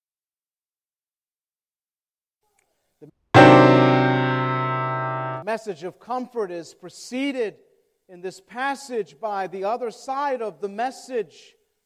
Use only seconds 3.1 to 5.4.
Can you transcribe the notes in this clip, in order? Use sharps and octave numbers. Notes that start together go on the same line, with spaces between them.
C3 D#3 F#3 C4 D4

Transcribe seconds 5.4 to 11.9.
message of comfort is preceded in this passage by the other side of the message